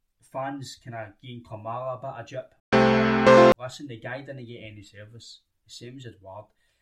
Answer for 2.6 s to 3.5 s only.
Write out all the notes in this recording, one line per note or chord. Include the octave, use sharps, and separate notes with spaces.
C2 C3 A3 C4
C3 A3 G4 C5
F4